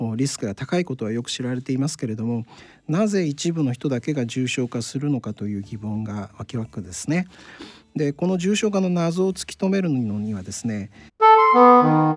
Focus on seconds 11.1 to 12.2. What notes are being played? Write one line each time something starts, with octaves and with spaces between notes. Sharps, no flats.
A4
C6
B3
D#3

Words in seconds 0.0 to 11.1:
リスクが高いことはよく知られていますけれどもなぜ一部の人だけが重症化するのかという疑問が湧きわくですね。でこの重症化の謎を突き止めるのにはですね、